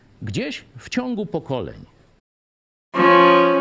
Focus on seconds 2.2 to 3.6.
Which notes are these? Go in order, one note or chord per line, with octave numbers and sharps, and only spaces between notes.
F3 C#4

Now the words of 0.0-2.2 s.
gdzieś w ciągu pokoleń.